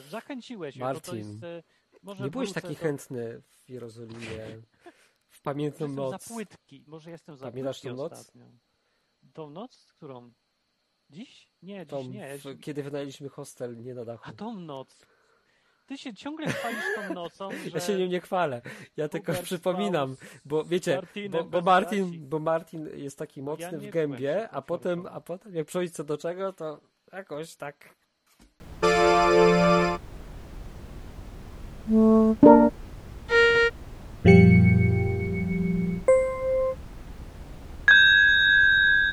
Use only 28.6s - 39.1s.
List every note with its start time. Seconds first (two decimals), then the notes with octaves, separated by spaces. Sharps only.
28.82 F3 F4 A4 D5 D6 D#7
31.87 A3
32.43 A#3 D4 A#4
33.31 A#4
34.25 F#2 A#2 F3 G3 G4 C#7
36.08 C5
37.88 G6 G#6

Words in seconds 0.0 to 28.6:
Zachęciłeś mnie, bo to Marcin, jest... Y, nie byłeś taki do- chętny w Jerozolimie w pamiętną Jestem noc. za płytki. Może jestem za Pamiętasz płytki noc? ostatnio. Tą noc? Którą? Dziś? Nie, dziś Tą, nie. w, kiedy wynajęliśmy hostel nie na dachu. A tą noc. Ty się ciągle chwalisz tą nocą, że... Ja się nią nie chwalę. Ja tylko przypominam, bo wiecie, Martinem bo, bo, Martin, bo Martin jest taki mocny Ja w gębie, a potem, a potem jak przychodzi co do czego, to jakoś tak